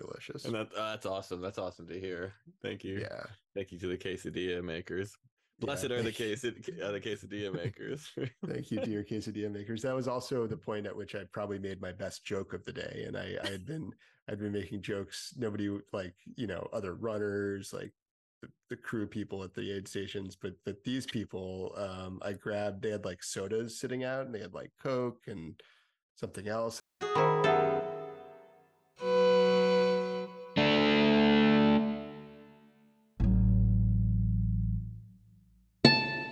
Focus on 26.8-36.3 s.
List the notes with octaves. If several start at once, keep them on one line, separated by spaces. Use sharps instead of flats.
F#4 G#4
D#3 E4 C5 A#5 B5
F#2 B3 G4 A4 E5 F#5
F#3 B4
A3 D4
A1 F#3
A5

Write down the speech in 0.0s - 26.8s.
delicious And that uh, that's awesome. That's awesome to hear. Thank you. yeah Thank you to the quesadilla makers. Blessed Yeah, are the quesad- are the quesadilla makers. Thank you your quesadilla makers. That was also the point at which I probably made my best joke of the day. And I, I had been, I'd been making jokes. Nobody like, you know, other runners, like the, the crew people at the aid stations, but but these people, um, I grabbed. They had like sodas sitting out, and they had like Coke and something else,